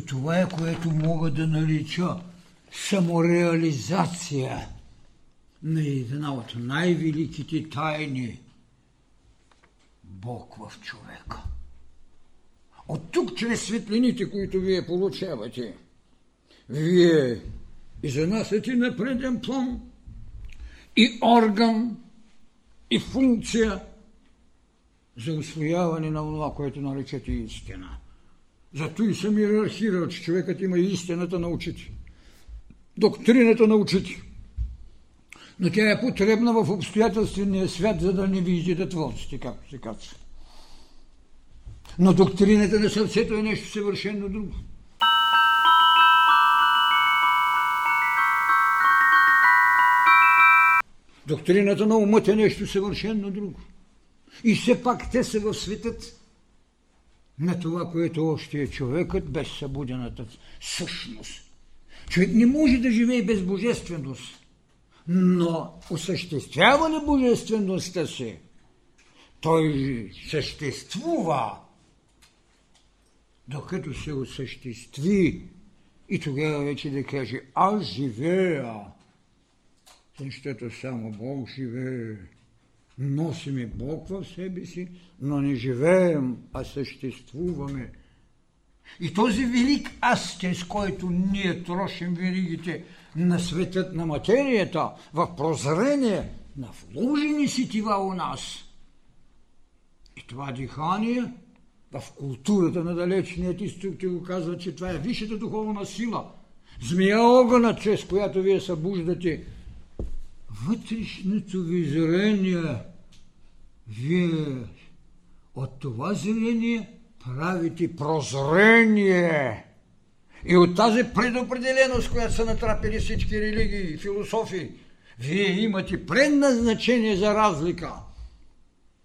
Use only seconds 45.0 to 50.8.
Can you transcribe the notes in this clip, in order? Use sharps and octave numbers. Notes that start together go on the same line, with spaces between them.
A#5 E6 G6 F#7
A#5 E6 G6
B5 E6 G6 G7
F#7
B5 E6 G6 E7
A#5 D6 F#6
A#5 D6 F#6 F#7
F#7
B5 D6 F#6 C#7
C#7
B5 D6 F#6
A#5 D6 F#6
A#5 D6 F#6 C#7
B6
C#6 E6 G6 B6
C#6 E6 G6
C#6 F#6 A#6
G6
A#6
C#6 F#6 G6
A#6
B5 F#6 B6
B5 F#6
C#6 E6 G6 D7
E7
C#6 E6 G6 D7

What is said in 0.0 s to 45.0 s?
това е, което мога да нарича самореализация на една от най-великите тайни Бог в човека. От тук, чрез светлините, които вие получавате, вие изнасяте на преден план и орган, и функция за освояване на това, което наречете истина. Зато и съм иерархирал, че човекът има истината на очите. Доктрината на очите. Но тя е потребна в обстоятелствения свят, за да не ви изидат волците, както се казва. Но доктрината на сърцето е нещо съвършено друго.